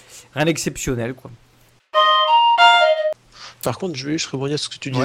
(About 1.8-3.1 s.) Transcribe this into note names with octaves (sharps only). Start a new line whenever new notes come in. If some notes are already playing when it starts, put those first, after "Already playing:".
D#5 C6
A#5
F5 A#5
D#5
D#5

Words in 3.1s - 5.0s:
Par contre, je vais juste rebondir sur ce que tu Ouais.